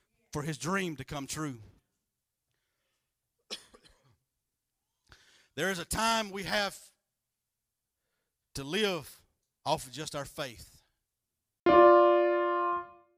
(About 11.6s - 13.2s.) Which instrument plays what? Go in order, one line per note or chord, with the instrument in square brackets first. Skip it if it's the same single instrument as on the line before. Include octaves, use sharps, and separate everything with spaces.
[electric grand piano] F4 D5